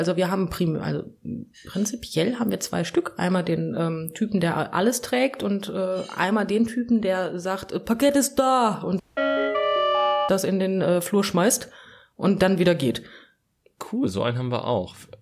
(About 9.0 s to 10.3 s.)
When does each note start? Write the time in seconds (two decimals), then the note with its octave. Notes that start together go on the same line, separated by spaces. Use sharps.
9.17 C#4 D#5
9.37 G#4 B6
9.55 D5 D#5
9.76 F#4
9.95 G#5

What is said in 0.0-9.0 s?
also wir haben prim also prinzipiell haben wir zwei Stück. Einmal den ähm, Typen, der alles trägt und äh, einmal den Typen, der sagt, äh, Paket ist da und